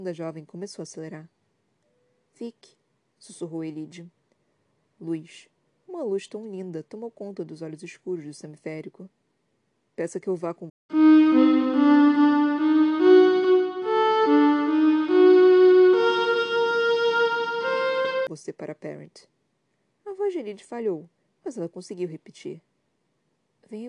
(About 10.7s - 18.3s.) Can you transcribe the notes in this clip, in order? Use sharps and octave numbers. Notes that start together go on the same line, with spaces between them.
D#4
C4
D4
D4
D#4
F#4
A4
D4
D#4
F#4
A#4
A#4
C5